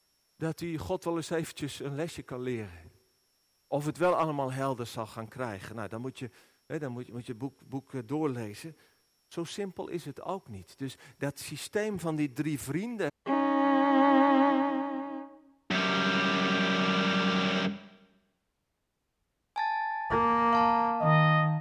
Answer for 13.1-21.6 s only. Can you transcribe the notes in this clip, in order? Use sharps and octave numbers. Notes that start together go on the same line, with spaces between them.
C#4 D#4
F#2 G3
G#5 A5 A6
A#3
F5 A5 A#5
D#3 D#5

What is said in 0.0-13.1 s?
dat hij God wel eens eventjes een lesje kan leren. Of het wel allemaal helder zal gaan krijgen. Nou, dan moet je, hè, dan moet je, moet je boek, boek eh, doorlezen. Zo simpel is het ook niet. Dus dat systeem van die drie vrienden,